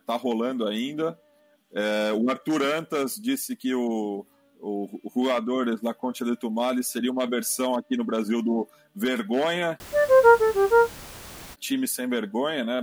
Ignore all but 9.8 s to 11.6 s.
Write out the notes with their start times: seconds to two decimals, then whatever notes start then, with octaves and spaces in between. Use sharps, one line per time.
9.93 D5
10.08 C5
10.22 A#4
10.39 A4
10.54 G4
10.70 A#4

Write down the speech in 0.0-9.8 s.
Tá rolando ainda. É, o Arthur Antas disse que o, o, o Ruadores da Concha de Tumale seria uma versão aqui no Brasil do Vergonha,